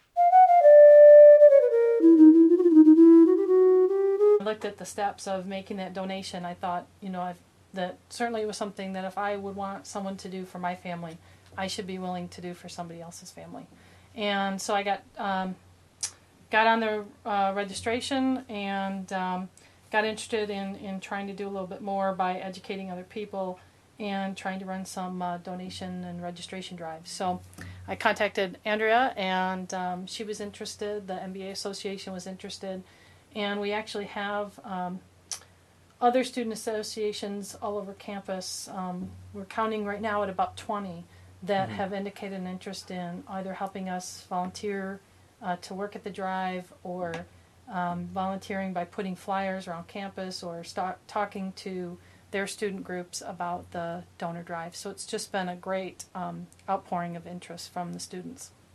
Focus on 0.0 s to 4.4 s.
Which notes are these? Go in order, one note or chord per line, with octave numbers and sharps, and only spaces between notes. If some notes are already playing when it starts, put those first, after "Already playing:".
F5
F#5
F5
D5
D5
C#5
B4
A#4
E4
D#4
E4
F4
F#4
F4
E4
D#4
D#4
E4
F#4
G4
F#4
G4
G#4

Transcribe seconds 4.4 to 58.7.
looked at the steps of making that donation, I thought, you know, I've, that certainly it was something that if I would want someone to do for my family, I should be willing to do for somebody else's family. And so I got um, got on the uh, registration and um, got interested in, in trying to do a little bit more by educating other people and trying to run some uh, donation and registration drives. So I contacted Andrea, and um, she was interested. The MBA Association was interested, and we actually have um, other student associations all over campus. Um, we're counting right now at about 20 that Mhm. have indicated an interest in either helping us volunteer uh, to work at the drive or um, volunteering by putting flyers around campus or start talking to their student groups about the donor drive. So it's just been a great um, outpouring of interest from the students.